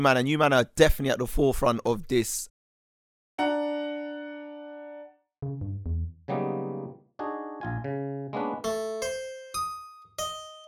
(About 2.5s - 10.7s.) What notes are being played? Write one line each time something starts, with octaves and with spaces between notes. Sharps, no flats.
D4 F#5 A#5
C#3
G2
E2
C#3 F#3 G3 A#3 B3 D#4
D4 D#4 F#4 G#4
A#1 F4 G#5
C#3
G#3 A#3 B3 C#4 D4 B4
A3
C5
D#6
D#5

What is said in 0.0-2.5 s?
man, and you, man, are definitely at the forefront of this,